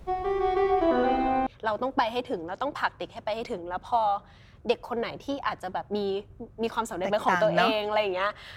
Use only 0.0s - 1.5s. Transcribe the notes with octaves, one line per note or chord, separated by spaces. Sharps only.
F#4
G4
F#4
G4
F#4
E4
B3
C4